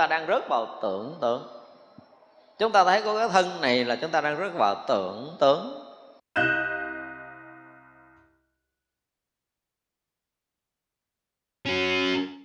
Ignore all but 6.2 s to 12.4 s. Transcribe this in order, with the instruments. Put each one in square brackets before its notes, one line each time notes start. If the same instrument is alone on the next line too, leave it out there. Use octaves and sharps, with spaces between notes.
[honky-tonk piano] C2 D#5 F5 F#6 G6 E7
[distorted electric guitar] C#4 F#4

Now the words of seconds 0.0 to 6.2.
ta đang rớt vào tưởng tượng. Chúng ta thấy có cái thân này là chúng ta đang rớt vào tưởng tướng